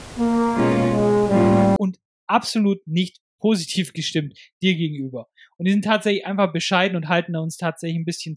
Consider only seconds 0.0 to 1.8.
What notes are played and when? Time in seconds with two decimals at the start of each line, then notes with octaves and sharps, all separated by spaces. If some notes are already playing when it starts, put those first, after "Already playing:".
0.18 A#3
0.55 B2 G#3 C#4 F4
0.93 G#3
1.29 A2 F3 G3 A#3 C#4 F4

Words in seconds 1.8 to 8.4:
und absolut nicht positiv gestimmt dir gegenüber. Und die sind tatsächlich einfach bescheiden und halten uns tatsächlich ein bisschen